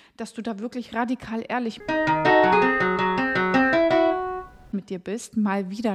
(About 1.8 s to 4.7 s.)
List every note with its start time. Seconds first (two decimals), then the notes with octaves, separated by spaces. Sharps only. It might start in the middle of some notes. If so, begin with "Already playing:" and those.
Already playing: G#4
1.88 D#4
2.07 D#3
2.25 D#4 F#4 A4
2.43 F#3
2.52 G#4
2.62 C4
2.80 F#3
2.99 F#3
3.17 C4
3.35 F#3
3.54 C4
3.73 E4
3.90 E4 F#4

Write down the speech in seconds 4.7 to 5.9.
mit dir bist, mal wieder